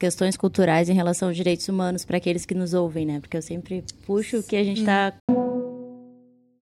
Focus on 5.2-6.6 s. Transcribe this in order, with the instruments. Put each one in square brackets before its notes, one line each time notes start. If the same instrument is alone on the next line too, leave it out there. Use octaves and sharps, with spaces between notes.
[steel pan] B3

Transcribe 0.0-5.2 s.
questões culturais em relação aos direitos humanos para aqueles que nos ouvem, né? Porque eu sempre puxo que a gente está